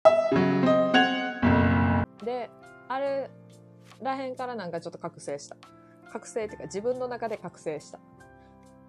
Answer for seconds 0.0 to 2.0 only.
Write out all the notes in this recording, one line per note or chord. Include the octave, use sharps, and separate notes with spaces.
E5
C#3 F#3
C4 D#5
C4 F#5 G#6 F7
F#1 B1 F2